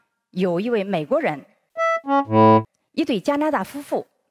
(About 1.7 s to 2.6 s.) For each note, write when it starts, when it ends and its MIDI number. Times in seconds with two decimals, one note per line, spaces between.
1.78 1.96 76
2.06 2.19 61
2.27 2.57 45